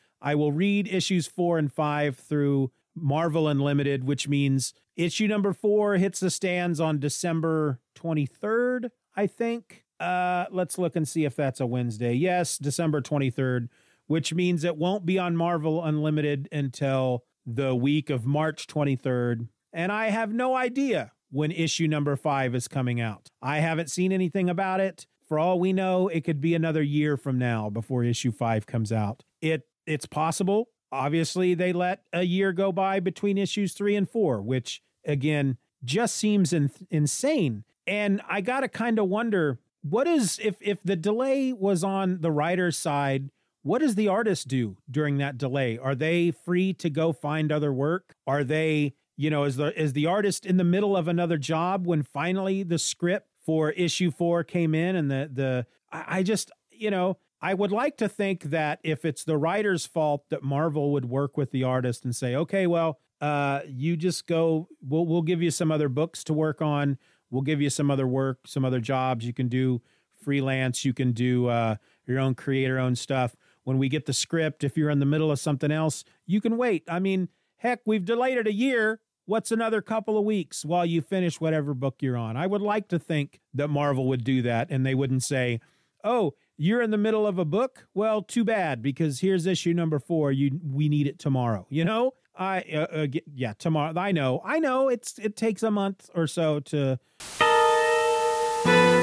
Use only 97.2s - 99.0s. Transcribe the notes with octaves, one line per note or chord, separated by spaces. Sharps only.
A4 A#4 D#5
F3 B3 A4 B4 B5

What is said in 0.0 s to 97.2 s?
I will read issues four and five through Marvel Unlimited, which means issue number four hits the stands on December 23rd, I think. Uh, let's look and see if that's a Wednesday. Yes, December 23rd, which means it won't be on Marvel Unlimited until the week of March 23rd. And I have no idea when issue number five is coming out. I haven't seen anything about it. For all we know, it could be another year from now before issue five comes out. It it's possible. Obviously, they let a year go by between issues three and four, which again just seems in, insane. And I gotta kind of wonder what is if if the delay was on the writer's side what does the artist do during that delay are they free to go find other work are they you know is the is the artist in the middle of another job when finally the script for issue 4 came in and the the I, I just you know I would like to think that if it's the writer's fault that Marvel would work with the artist and say okay well uh you just go we'll we'll give you some other books to work on We'll give you some other work, some other jobs you can do freelance. You can do uh, your own creator own stuff. When we get the script, if you're in the middle of something else, you can wait. I mean, heck, we've delayed it a year. What's another couple of weeks while you finish whatever book you're on? I would like to think that Marvel would do that and they wouldn't say, oh, you're in the middle of a book. Well, too bad because here's issue number four. You we need it tomorrow. You know, I uh, uh, yeah tomorrow. I know, I know. It's it takes a month or so to